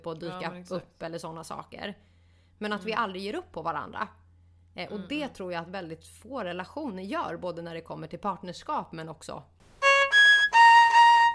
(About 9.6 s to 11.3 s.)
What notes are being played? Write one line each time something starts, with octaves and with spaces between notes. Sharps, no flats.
C#5
G#6
A#5
A#5